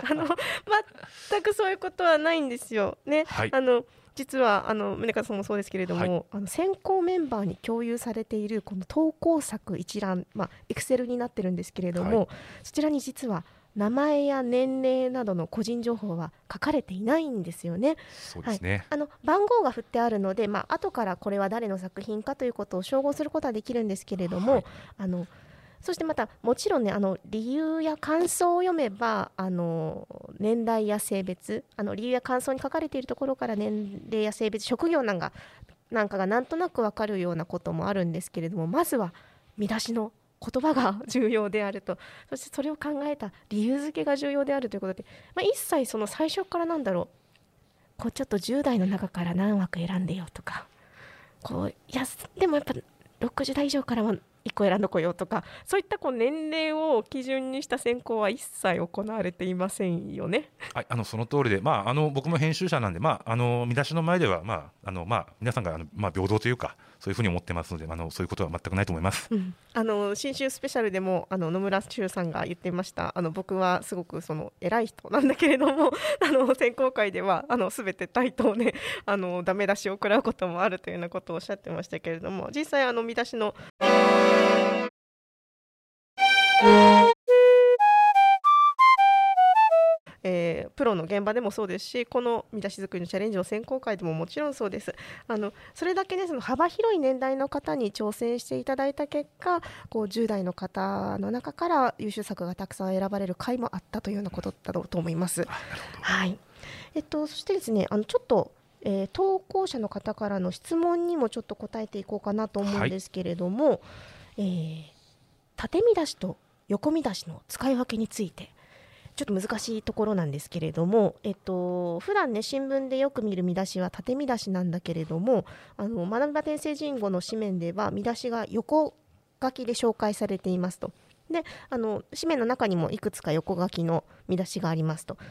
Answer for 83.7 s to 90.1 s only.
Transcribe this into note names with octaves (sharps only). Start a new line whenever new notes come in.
G3 A3 B3 E4 C#5
G5
G#3 A#4
B4
G#5
G5
D6
C6
G5
F#5
A5
E5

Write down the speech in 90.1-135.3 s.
えー、プロの現場でもそうですし、この見出し作りのチャレンジの選考会でももちろんそうです。あのそれだけねその幅広い年代の方に挑戦していただいた結果、こう10代の方の中から優秀作がたくさん選ばれる回もあったというようなことだろうと思います。はい。えっとそしてですね、あのちょっとえー、投稿者の方からの質問にもちょっと答えていこうかなと思うんですけれども、はい、えー、縦見出しと横見出しの使い分けについてちょっと難しいところなんですけれども、えっと、普段ね、新聞でよく見る見出しは縦見出しなんだけれども、あの、学び場天聖人語の紙面では見出しが横書きで紹介されていますと。で、あの、紙面の中にもいくつか横書きの見出しがありますと。